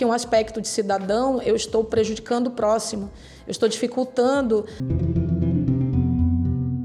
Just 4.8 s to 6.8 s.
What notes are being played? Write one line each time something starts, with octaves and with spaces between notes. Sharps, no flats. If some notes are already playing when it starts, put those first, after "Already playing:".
Already playing: C3
F2 E3
F3
E3
F2 E3
E3
C3 E3
D4
C3 C4
C4
F2 B3
F2
C3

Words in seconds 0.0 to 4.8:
um aspecto de cidadão, eu estou prejudicando o próximo. Eu estou dificultando